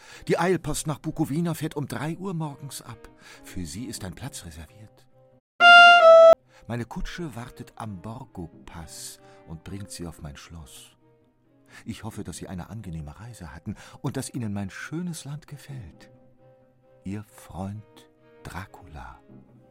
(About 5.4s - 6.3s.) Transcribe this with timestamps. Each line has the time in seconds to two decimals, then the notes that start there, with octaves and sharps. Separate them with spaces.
5.61 F5
6.01 E5